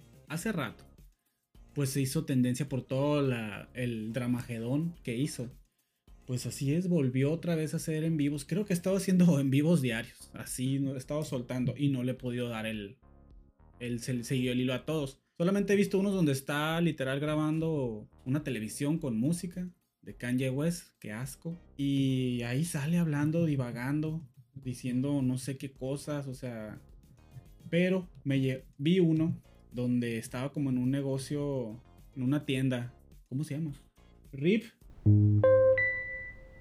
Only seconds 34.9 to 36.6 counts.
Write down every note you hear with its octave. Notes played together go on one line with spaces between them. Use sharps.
G#2
C5
B6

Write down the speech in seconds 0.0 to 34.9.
Hace rato. Pues se hizo tendencia por todo el dramagedón que hizo. Pues así es, volvió otra vez a hacer en vivos. Creo que estaba haciendo en vivos diarios. Así, no estaba soltando y no le he podido dar el. El seguido el hilo a todos. Solamente he visto unos donde está literal grabando una televisión con música de Kanye West, qué asco. Y ahí sale hablando, divagando, diciendo no sé qué cosas, o sea. Pero me vi uno donde estaba como en un negocio, en una tienda. ¿Cómo se llama? Rip,